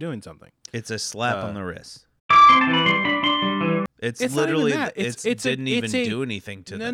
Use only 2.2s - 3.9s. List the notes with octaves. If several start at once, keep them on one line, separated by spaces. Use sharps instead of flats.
E4 D6
C4 C6
A5
E3
B5
G3 C6
D4 B5
D4 C6
G3
E3